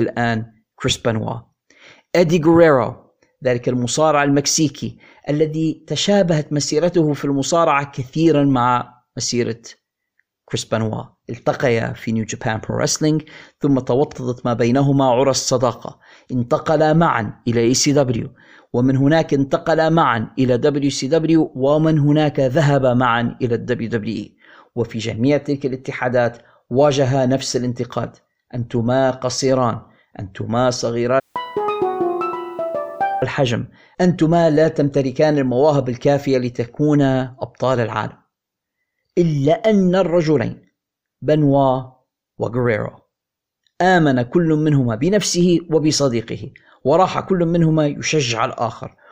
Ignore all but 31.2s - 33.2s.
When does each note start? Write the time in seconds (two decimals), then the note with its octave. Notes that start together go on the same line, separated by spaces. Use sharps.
31.36 B5
31.57 G#4
31.68 D#6
31.82 F#4
32.01 F4
32.21 E6
32.33 B5
32.59 E5
32.75 D5
33.01 G5